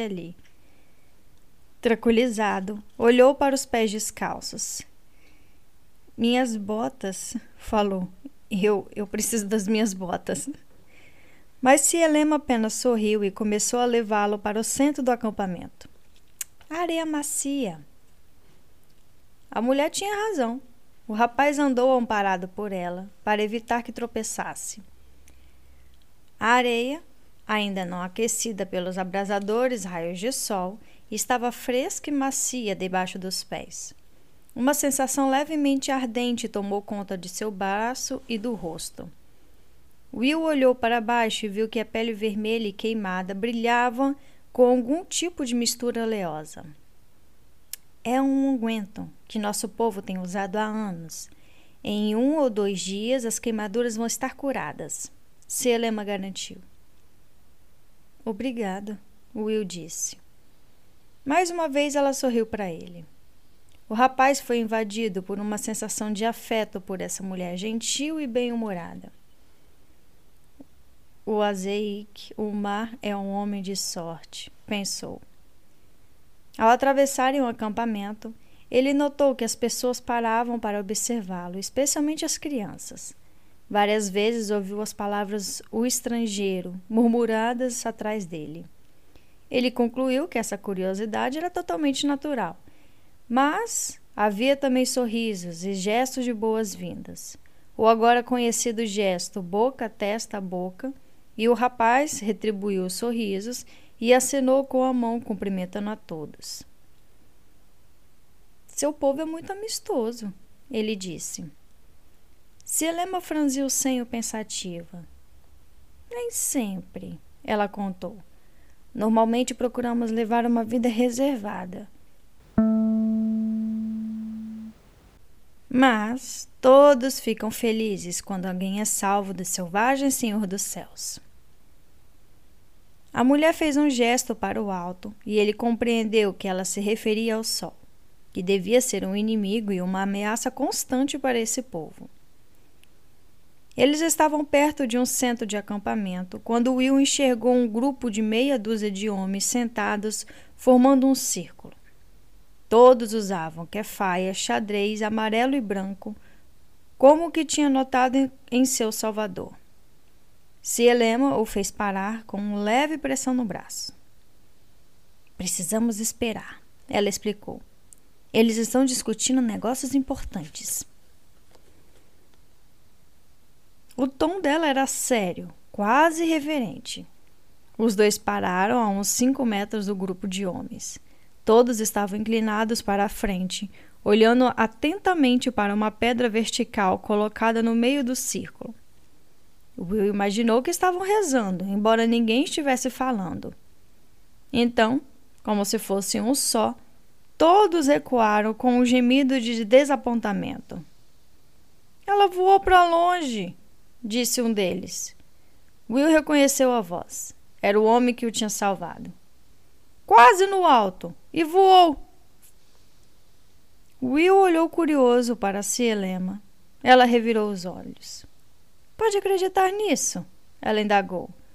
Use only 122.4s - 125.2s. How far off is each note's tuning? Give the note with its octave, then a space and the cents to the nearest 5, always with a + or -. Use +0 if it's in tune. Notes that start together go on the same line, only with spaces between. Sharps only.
A3 +0